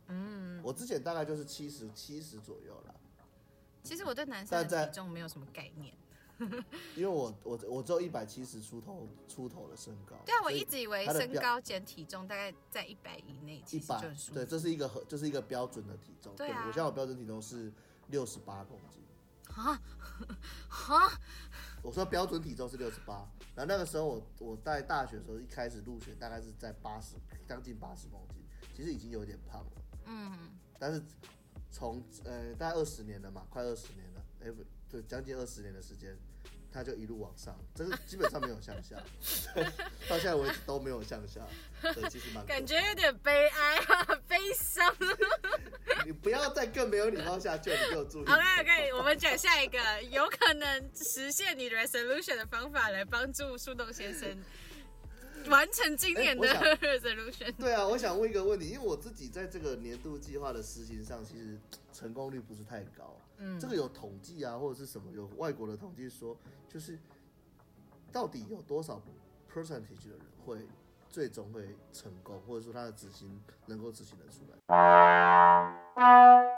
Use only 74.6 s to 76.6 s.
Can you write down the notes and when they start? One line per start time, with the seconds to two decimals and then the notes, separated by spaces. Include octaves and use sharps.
74.71 F2
75.97 B3